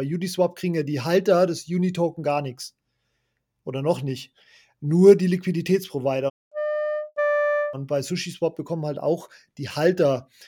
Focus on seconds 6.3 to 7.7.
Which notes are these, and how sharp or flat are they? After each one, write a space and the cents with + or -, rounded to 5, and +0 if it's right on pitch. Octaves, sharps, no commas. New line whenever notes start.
D5 +45
D5 +5